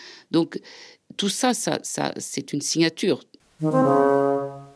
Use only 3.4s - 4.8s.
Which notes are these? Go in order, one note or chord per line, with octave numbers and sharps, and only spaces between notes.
D#3
C4
C#3